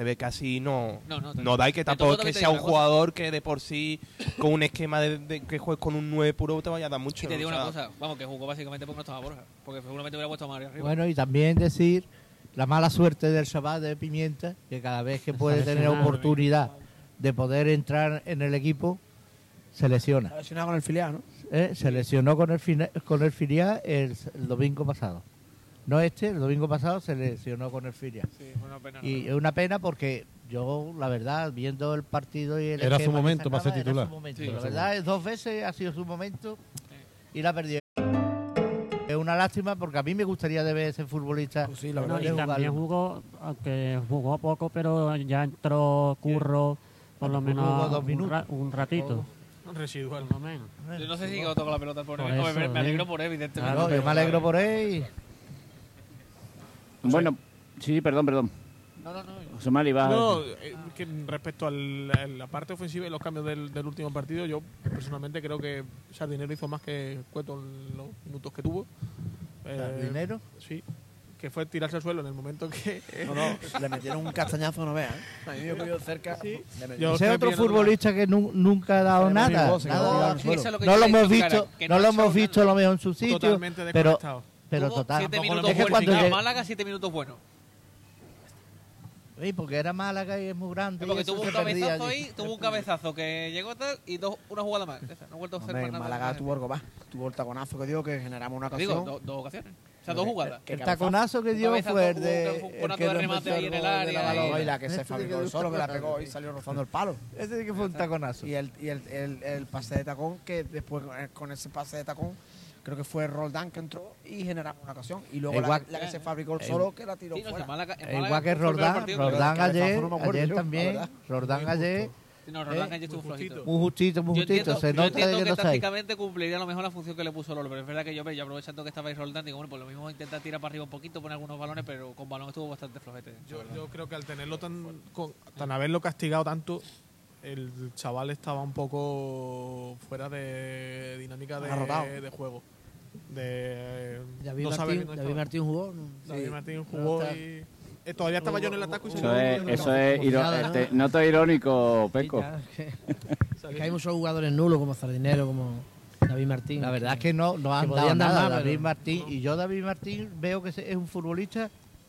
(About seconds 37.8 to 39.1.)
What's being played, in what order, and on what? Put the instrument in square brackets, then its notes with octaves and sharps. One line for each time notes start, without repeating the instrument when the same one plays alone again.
[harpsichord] G#2 [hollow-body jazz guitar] C4
[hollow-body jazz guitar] D4 E5
[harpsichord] E3 G#3 A3
G#4